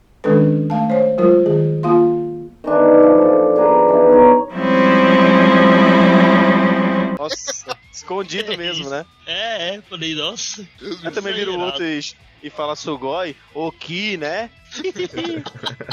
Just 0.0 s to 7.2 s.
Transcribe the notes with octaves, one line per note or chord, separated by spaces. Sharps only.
D#3 G#3 C#4 D4 A4 B4
A3 F5 A5
C5 C#5
F#3 G#3 F4 A#4 C5
D#3 G#4
A#3 F4 F5 C6
D#3 E3 D4
E3 F3
A#2 A4
D4 G#4 B4 A#5
E3 B3 D#4
D#4 C#5 A#5
F3 G3 G#3 C4 C#4 E4